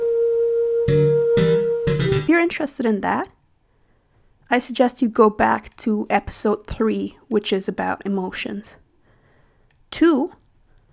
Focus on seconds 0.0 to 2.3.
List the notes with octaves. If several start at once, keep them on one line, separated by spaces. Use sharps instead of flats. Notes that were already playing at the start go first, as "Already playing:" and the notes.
Already playing: A#4
D3 F#3 A#4
E3 G3
D3 F#3
C#3 E3
G4
B2 D3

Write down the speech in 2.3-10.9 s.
you're interested in that, I suggest you go back to episode 3, which is about emotions. 2.